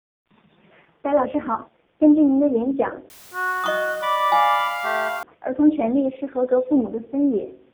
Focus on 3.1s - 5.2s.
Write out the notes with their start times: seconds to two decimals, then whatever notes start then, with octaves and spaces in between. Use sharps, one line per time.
3.34 F#4
3.64 D#5 C#6 D#6
4.02 D5 B5 D6
4.32 F5 G#5
4.84 A3 G4